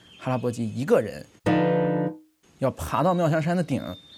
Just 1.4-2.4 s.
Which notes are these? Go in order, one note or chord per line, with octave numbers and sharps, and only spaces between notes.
D3 F3 D4 D#4 B4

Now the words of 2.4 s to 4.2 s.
要爬到妙香山的顶，